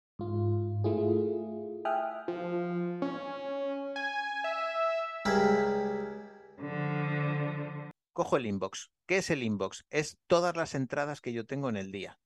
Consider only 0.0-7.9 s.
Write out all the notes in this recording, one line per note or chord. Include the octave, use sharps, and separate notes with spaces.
G#2 F4
A3 E4 F4 G#4
E5 G5 G#5 D#6 F6 F#6
F3
C#4
G#5
E5
C#2 G3 E4 G#4 A#4 B5
D3 F3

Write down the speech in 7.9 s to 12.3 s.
cojo el inbox. ¿Qué es el inbox? Es todas las entradas que yo tengo en el día.